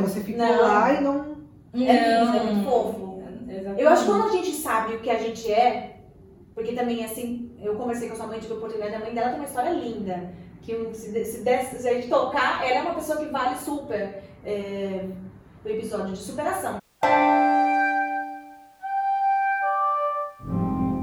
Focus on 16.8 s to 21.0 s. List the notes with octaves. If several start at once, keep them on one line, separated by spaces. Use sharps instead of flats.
D4 C5 E5 G5 A5
G5
D5
F1 F2 G#2 F3 G3 C4